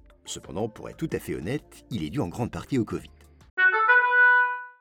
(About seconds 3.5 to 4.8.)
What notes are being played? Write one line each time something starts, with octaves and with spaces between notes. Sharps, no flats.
F#4
A4
B4
B4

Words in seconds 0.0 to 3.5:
Cependant, pour être tout à fait honnête, il est dû en grande partie au Covid.